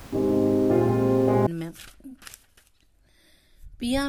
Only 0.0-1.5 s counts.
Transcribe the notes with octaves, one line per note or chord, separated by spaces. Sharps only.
G#2 C3 D#3 G#3
A#2 G#3 C4 F4
A#2 G#3 C4 F4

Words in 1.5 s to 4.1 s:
में? पिया